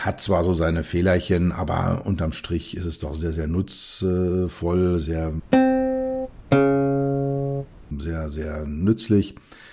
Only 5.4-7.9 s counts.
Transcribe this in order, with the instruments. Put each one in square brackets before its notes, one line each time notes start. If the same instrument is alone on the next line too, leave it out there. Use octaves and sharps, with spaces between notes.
[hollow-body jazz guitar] C4
C#3